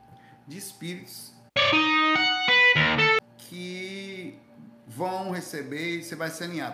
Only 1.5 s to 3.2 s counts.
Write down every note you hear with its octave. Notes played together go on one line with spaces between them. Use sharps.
C#5 D5
D#4
F#5
B4
D#2
A4